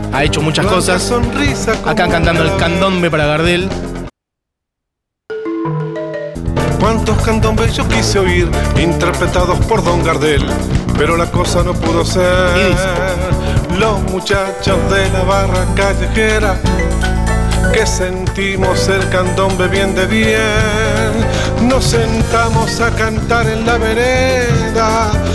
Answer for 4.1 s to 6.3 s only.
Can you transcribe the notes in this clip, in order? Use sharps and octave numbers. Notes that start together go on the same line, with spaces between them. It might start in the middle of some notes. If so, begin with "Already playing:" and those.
A4
E4
D#3
A4
D#5
D5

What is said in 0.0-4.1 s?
ha hecho muchas cosas. Sonrisa Acá cantando el candombe para Gardel.